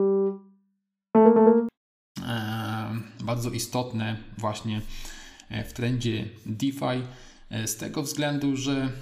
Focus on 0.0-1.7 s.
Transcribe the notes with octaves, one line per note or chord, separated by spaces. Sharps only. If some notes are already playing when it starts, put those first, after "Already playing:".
Already playing: G3
A3
A#3
A3
A#3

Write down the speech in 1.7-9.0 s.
e, bardzo istotne właśnie e, w trendzie DeFi z tego względu, że